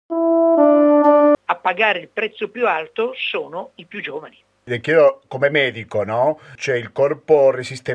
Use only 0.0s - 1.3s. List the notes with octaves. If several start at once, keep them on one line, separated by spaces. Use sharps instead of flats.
E4
D4
D4